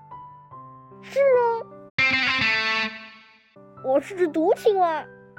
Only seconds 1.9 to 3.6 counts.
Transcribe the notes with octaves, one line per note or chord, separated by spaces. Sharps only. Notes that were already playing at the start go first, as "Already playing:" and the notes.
C4
C4
B3
C4
A3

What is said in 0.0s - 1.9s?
是啊，